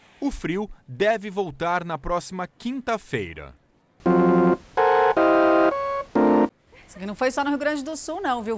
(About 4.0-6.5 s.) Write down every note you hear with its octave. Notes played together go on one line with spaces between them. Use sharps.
F3 F#3 C4 F4
A4 A#4 C5 F#5 G#5
E4 G4 C5 D#5 F5
C#5
A3 C4 D4 F4 A#4